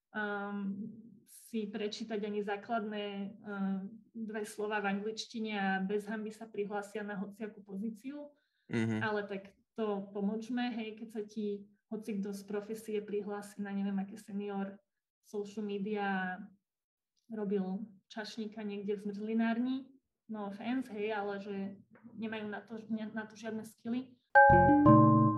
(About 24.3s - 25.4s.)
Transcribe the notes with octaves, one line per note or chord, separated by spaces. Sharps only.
C#5 G#5 G6
F1 F3
D4
A#2 C#3 A3 D#4 D5 C6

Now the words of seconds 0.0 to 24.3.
um, si prečítať ani základné um, dve slova v angličtine a bez hamby sa prihlásia na hociakú pozíciu Mm-hmm. Ale tak to pomočme, hej, keď sa ti hoci kto z profesie prihlási na neviem aké senior social media robil čašníka niekde v zmrzlinárni, no offense, hej, ale že nemajú na to, na to žiadne skily.